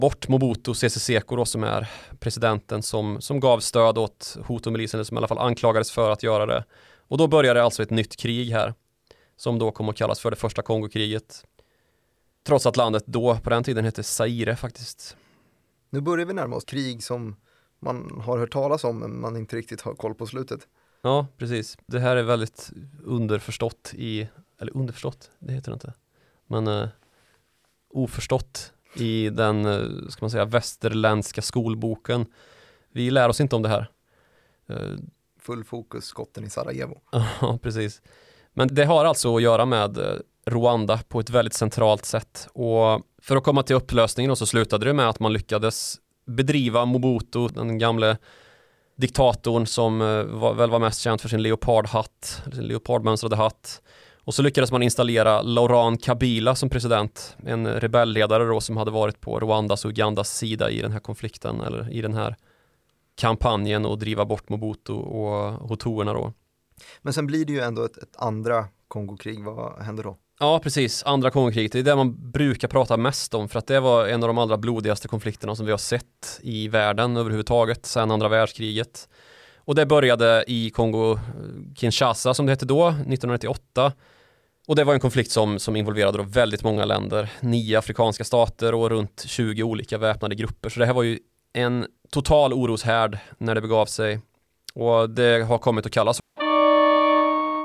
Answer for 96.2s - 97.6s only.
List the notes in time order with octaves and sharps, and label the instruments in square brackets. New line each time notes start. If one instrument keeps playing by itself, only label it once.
[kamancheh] D#4 C#6 [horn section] D5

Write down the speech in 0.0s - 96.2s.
bort Mobutu Sese Seko då som är presidenten som, som gav stöd åt Hutu-milisen, som i alla fall anklagades för att göra det. Och då började alltså ett nytt krig här som då kom att kallas för det första Kongokriget. Trots att landet då på den tiden hette Zaire faktiskt. Nu börjar vi närma oss krig som man har hört talas om men man inte riktigt har koll på slutet. Ja, precis. Det här är väldigt underförstått i, eller underförstått, det heter det inte, men uh, oförstått i den, uh, ska man säga, västerländska skolboken. Vi lär oss inte om det här. Uh, Full fokus skotten i Sarajevo. Ja, precis. Men det har alltså att göra med Rwanda på ett väldigt centralt sätt och för att komma till upplösningen så slutade det med att man lyckades bedriva Mobutu, den gamle diktatorn som eh, var, väl var mest känd för sin leopardhatt, sin leopardmönstrade hatt. Och så lyckades man installera Laurent Kabila som president, en rebellledare då som hade varit på Rwandas och Ugandas sida i den här konflikten eller i den här kampanjen och driva bort Mobutu och hutuerna då. Men sen blir det ju ändå ett, ett andra Kongokrig, vad händer då? Ja, precis. Andra Kongokriget, det är det man brukar prata mest om för att det var en av de allra blodigaste konflikterna som vi har sett i världen överhuvudtaget sedan andra världskriget. Och det började i Kongo-Kinshasa som det hette då, 1998. Och det var en konflikt som, som involverade då väldigt många länder, nio afrikanska stater och runt 20 olika väpnade grupper. Så det här var ju en total oroshärd när det begav sig. Och det har kommit att kallas